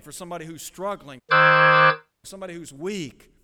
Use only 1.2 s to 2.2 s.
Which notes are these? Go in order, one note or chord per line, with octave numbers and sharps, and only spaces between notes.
D#3 C5 D6 E6 F#6 G#6